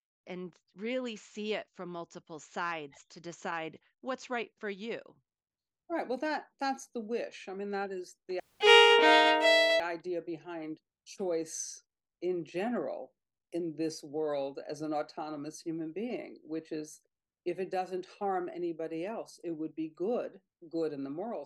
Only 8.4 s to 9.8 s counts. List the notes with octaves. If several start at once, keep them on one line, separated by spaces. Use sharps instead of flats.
G#4 A#4
D#4 F5
E5